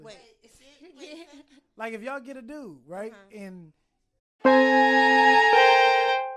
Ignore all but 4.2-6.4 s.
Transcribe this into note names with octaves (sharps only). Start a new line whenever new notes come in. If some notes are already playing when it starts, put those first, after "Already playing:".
C4 A4 C5 G#5 A#5
A#4 C5 G5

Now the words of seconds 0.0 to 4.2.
Wait, Like if y'all get a dude, right? Uh-huh. And